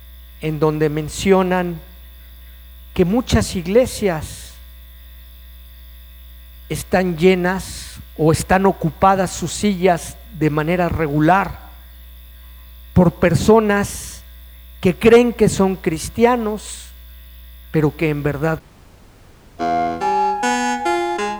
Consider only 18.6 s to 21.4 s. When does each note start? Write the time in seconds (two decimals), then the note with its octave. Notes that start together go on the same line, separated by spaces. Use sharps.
19.59 E2 F5
20.01 G3 G#5
20.43 B3
20.85 F4
21.18 G#3